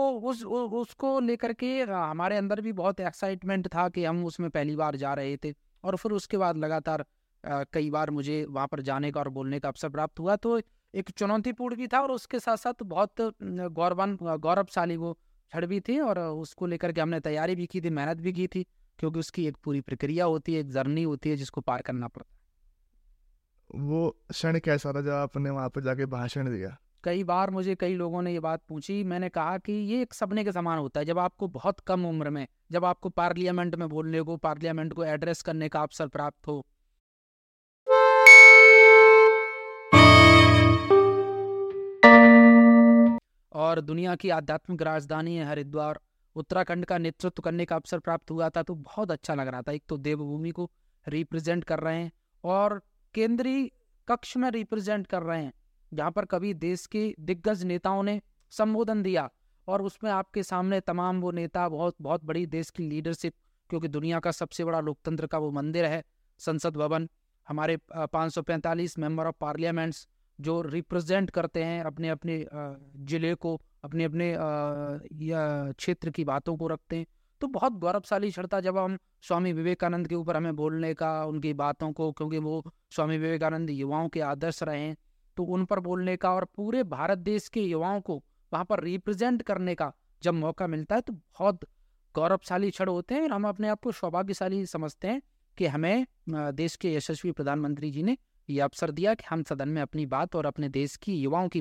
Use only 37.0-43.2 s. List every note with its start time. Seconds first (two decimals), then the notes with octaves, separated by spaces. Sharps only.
37.89 A4 C5
38.27 C#7
39.93 F2 A2 D4 E4 D#5 A#5 C#6
40.90 G4
42.03 A#3 D5 A#5 B6